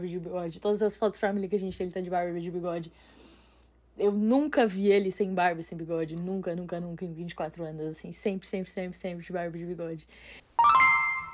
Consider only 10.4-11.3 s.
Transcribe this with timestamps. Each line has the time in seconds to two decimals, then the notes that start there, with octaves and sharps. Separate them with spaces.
10.59 A#5
10.64 D6
10.69 E6
10.75 C6
10.80 C7